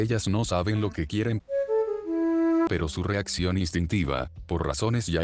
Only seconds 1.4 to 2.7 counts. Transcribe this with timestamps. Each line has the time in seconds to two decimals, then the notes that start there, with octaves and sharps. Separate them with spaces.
1.49 C#5
1.68 A4
1.86 G#4
2.05 E4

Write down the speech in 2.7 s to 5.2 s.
pero su reacción instintiva, por razones ya